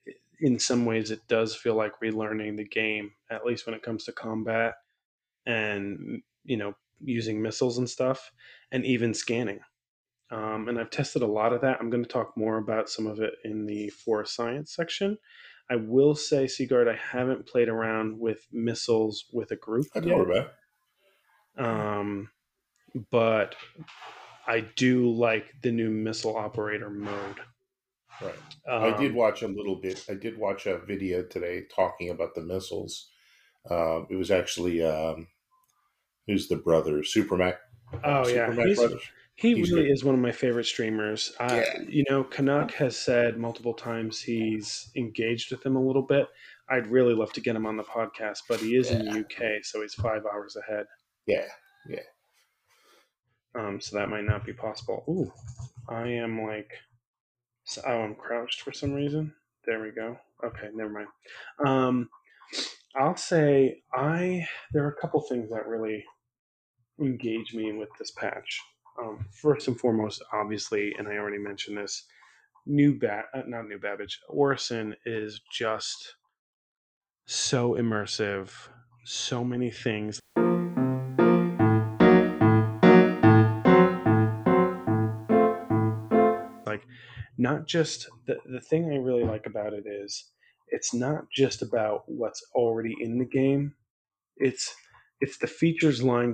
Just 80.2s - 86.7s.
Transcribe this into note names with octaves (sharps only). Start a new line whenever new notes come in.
F3 A#3
C3
F3 A#3
A2
F#3 A#3 D#4
A2
F#3 A#3 D#4
A2
F#3 C4
A2
F#3 C4
A2
A3 C4 F4
A2
A3 C4 F4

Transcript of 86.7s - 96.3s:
like not just the, the thing i really like about it is it's not just about what's already in the game it's it's the features lying